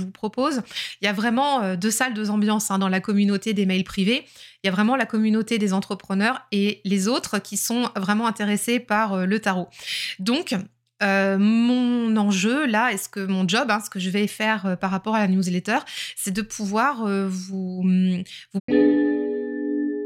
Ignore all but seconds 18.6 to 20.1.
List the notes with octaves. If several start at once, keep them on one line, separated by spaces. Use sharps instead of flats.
B3 D4 G#4 A6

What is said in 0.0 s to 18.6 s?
vous propose, il y a vraiment deux salles, deux ambiances hein, dans la communauté des mails privés. Il y a vraiment la communauté des entrepreneurs et les autres qui sont vraiment intéressés par le tarot. Donc, euh, mon enjeu là, est-ce que mon job, hein, ce que je vais faire euh, par rapport à la newsletter, c'est de pouvoir euh, vous, vous